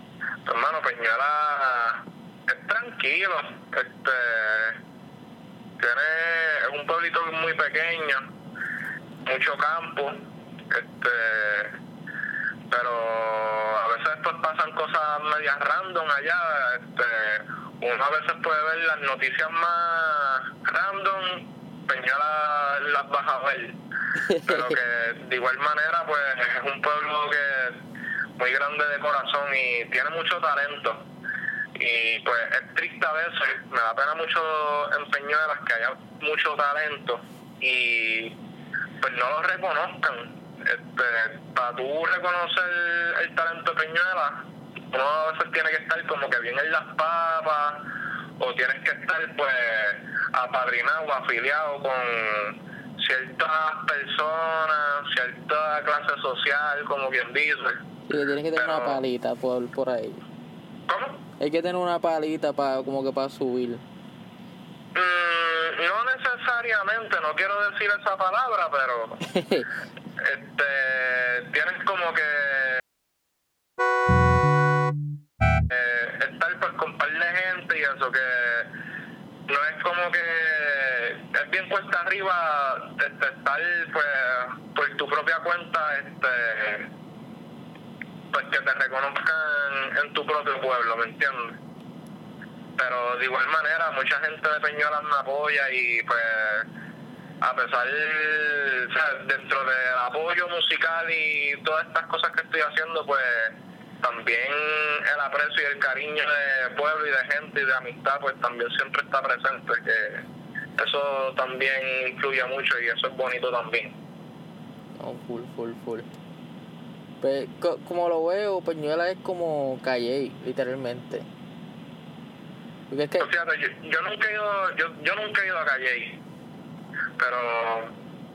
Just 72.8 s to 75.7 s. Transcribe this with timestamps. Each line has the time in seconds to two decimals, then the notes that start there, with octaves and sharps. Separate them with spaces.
73.79 F#4 B4
74.09 E2 B2 F#3
74.43 D3
75.41 D#2 A2 E5 F#5 G5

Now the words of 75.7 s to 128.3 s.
estar pues con par de gente y eso que no es como que es bien cuesta arriba este, estar pues por tu propia cuenta este pues que te reconozcan en tu propio pueblo, ¿me entiendes? Pero de igual manera mucha gente de Peñuelas me apoya y pues a pesar, o sea, dentro del apoyo musical y todas estas cosas que estoy haciendo, pues también el aprecio y el cariño de pueblo y de gente y de amistad, pues también siempre está presente, que eso también influye mucho y eso es bonito también. Oh, full, full, full. Pues, como lo veo, Peñuela es como Calle, literalmente. Porque es que... yo, nunca he ido, yo, yo nunca he ido a Calle, pero